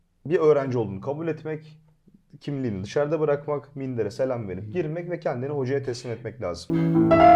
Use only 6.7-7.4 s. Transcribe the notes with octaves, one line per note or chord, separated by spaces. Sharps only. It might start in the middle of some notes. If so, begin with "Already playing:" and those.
Already playing: E3 C#4
A2
E5
F5